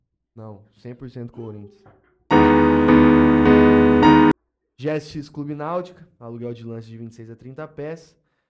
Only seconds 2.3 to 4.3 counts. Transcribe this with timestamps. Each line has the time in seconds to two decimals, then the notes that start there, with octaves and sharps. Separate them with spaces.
2.31 E2 D#3 G#3 B3 A#5
2.88 E2 D#3 G#3 B3
3.45 E2 D#3 G#3 B3
4.02 E2 D#3 G#3 B3 A#5